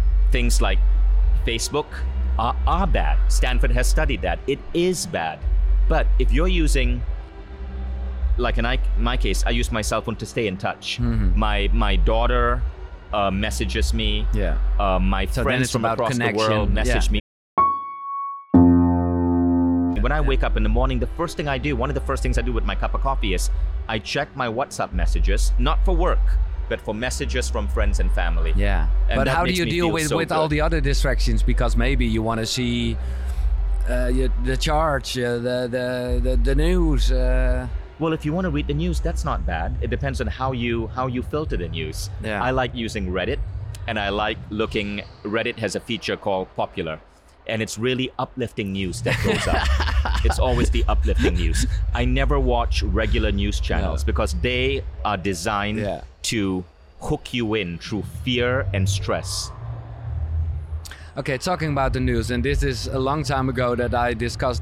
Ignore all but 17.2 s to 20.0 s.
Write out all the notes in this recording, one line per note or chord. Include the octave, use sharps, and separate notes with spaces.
C#6
F2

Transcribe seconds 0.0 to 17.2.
things like Facebook are, are bad. Stanford has studied that. It is bad. But if you're using, like in I, my case, I use my cell phone to stay in touch. Mm-hmm. My my daughter uh, messages me. Yeah. Uh, my So friends from across the world message Yeah, me.